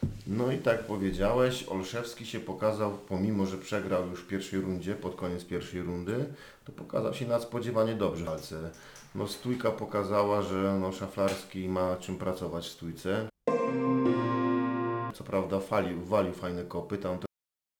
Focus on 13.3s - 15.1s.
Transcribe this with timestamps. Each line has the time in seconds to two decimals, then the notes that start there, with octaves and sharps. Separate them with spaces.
13.47 A#3 C5
13.67 C3
13.87 C3
14.05 A#2